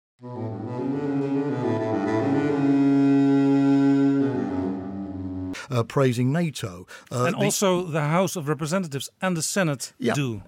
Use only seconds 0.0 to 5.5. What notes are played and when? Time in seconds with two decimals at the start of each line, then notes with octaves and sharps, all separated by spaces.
0.21 B2
0.35 A2
0.49 G2
0.64 B2
0.78 C#3
0.93 D3
1.06 C#3
1.21 C#3
1.35 D3
1.50 B2
1.63 A2
1.78 A2
1.92 G2
2.06 A2
2.21 C#3
2.34 D3
2.49 C#3
4.21 B2
4.35 G2
4.49 F#2
4.64 G2
4.78 G2
5.06 F#2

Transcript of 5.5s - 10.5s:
uh, praising NATO. Uh, and the, also the House of Representatives and the Senate yeah, do.